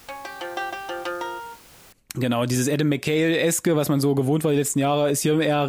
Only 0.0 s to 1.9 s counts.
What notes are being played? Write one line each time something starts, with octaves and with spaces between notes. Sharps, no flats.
C#4
G4
F3
G4
G4
F3
F3
A#4